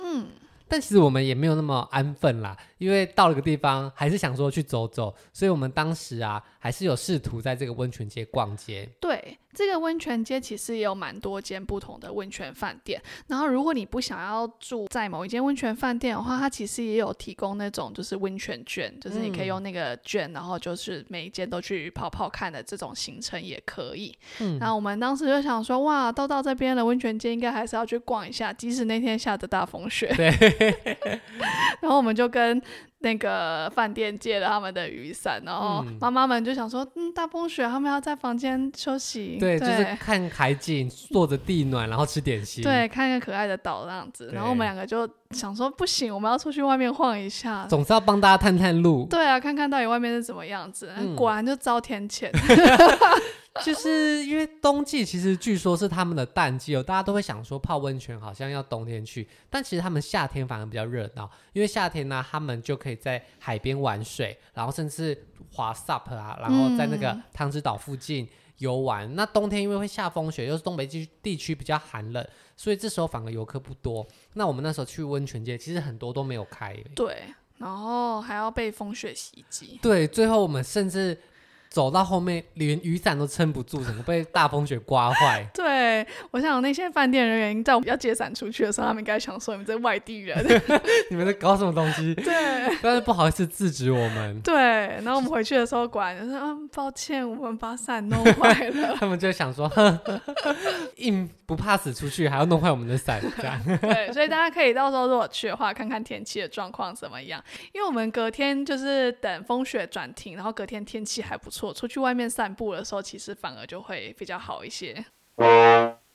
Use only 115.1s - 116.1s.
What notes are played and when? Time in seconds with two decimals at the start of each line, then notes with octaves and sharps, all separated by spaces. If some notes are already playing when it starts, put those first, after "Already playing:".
115.40 A#2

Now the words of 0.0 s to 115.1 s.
嗯，但其实我们也没有那么安分啦，因为到了个地方还是想说去走走，所以我们当时啊还是有试图在这个温泉街逛街。对，这个温泉街其实也有蛮多间不同的温泉饭店。然后如果你不想要住在某一间温泉饭店的话，它其实也有提供那种就是温泉券，就是你可以用那个券，嗯、然后就是每一间都去泡泡看的这种行程也可以。嗯，然后我们当时就想说，哇，都到这边了，温泉街应该还是要去逛一下，即使那天下着大风雪。对。然后我们就跟那个饭店借了他们的雨伞，然后妈妈们就想说，嗯，大风雪，他们要在房间休息，对，对就是看海景，坐着地暖，然后吃点心，对，看一个可爱的岛这样子。然后我们两个就想说，不行，我们要出去外面晃一下，总是要帮大家探探路。对啊，看看到底外面是怎么样子。嗯、果然就遭天谴。就是因为冬季其实据说是他们的淡季哦，大家都会想说泡温泉好像要冬天去，但其实他们夏天反而比较热闹，因为夏天呢，他们就可以在海边玩水，然后甚至滑 SUP 啊，然后在那个汤之岛附近游玩。嗯、那冬天因为会下风雪，又是东北地地区比较寒冷，所以这时候反而游客不多。那我们那时候去温泉街，其实很多都没有开。对，然后还要被风雪袭击。对，最后我们甚至。走到后面，连雨伞都撑不住，整个被大风雪刮坏。对，我想那些饭店人员在我们要借伞出去的时候，他们应该想说：“你们这外地人，你们在搞什么东西？” 对，但是不好意思制止我们。对，然后我们回去的时候，果然就说：“嗯，抱歉，我们把伞弄坏了。”他们就想说：“哼，硬不怕死出去，还要弄坏我们的伞。”这样。对，所以大家可以到时候如果去的话，看看天气的状况怎么样。因为我们隔天就是等风雪转停，然后隔天天气还不错。出去外面散步的时候，其实反而就会比较好一些。